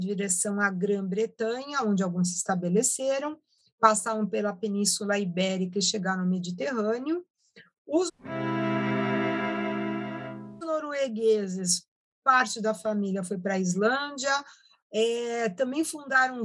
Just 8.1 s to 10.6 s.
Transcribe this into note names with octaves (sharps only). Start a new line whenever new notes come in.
C3 G#3 E4 F5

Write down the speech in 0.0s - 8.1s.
direção à Grã-Bretanha, onde alguns se estabeleceram, passaram pela Península Ibérica e chegaram no Mediterrâneo. Os